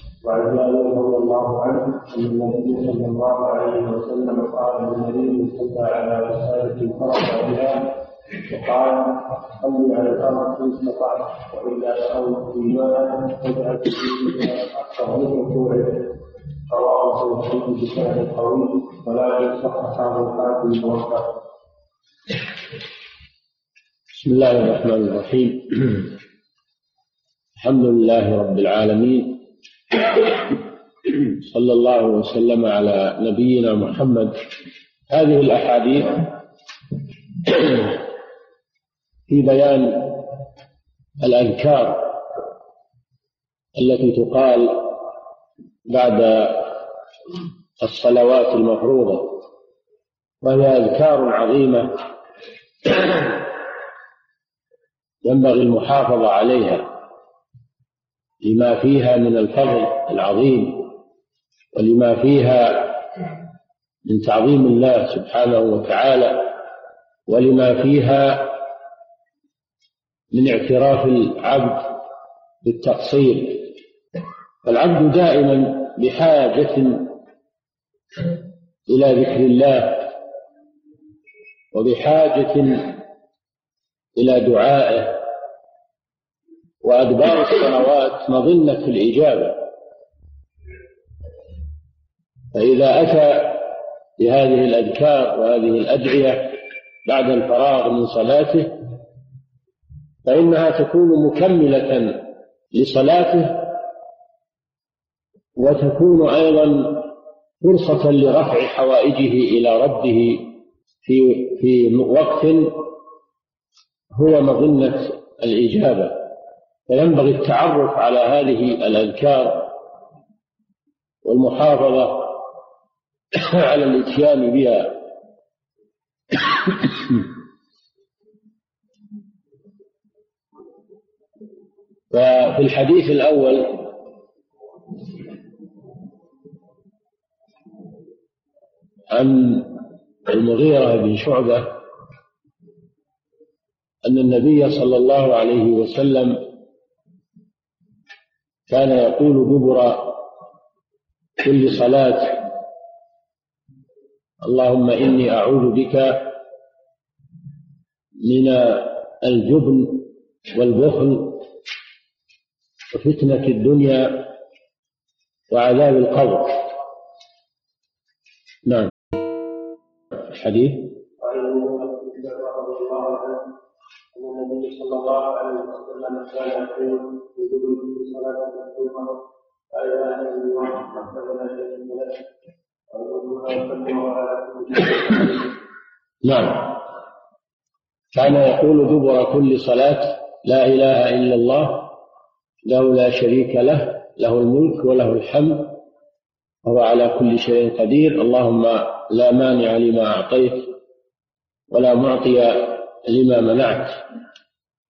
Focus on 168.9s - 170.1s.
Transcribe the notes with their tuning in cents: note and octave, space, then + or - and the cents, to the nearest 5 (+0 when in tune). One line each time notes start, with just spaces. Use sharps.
E4 +0 A#4 +0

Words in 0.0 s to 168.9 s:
وعن جابر رضي الله عنه أن النبي صلى الله عليه وسلم قال للنبي صلى على وسادة فرق بها وقال صل على الأرض إن استطعت وإلا فأو إيمانا فاجعل فيه أكثر من ركوعه رواه الحديث بسند قوي ولكن صححه الحاكم الموقع بسم الله الرحمن الرحيم. الحمد لله رب العالمين. صلى الله وسلم على نبينا محمد. هذه الأحاديث في بيان الأذكار التي تقال بعد الصلوات المفروضة وهي أذكار عظيمة ينبغي المحافظة عليها لما فيها من الفضل العظيم ولما فيها من تعظيم الله سبحانه وتعالى ولما فيها من اعتراف العبد بالتقصير. العبد دائما بحاجة إلى ذكر الله وبحاجة إلى دعائه وأدبار الصلوات مظنة الإجابة. فإذا أتى بهذه الأذكار وهذه الأدعية بعد الفراغ من صلاته فإنها تكون مكملة لصلاته وتكون أيضا فرصة لرفع حوائجه إلى ربه في في وقت هو مظنة الإجابة. فينبغي التعرف على هذه الأذكار والمحافظة على الإتيان بها. ففي الحديث الأول عن المغيرة بن شعبة أن النبي صلى الله عليه وسلم كان يقول دبر كل صلاة اللهم إني أعوذ بك من الجبن والبخل وفتنة الدنيا وعذاب القبر. نعم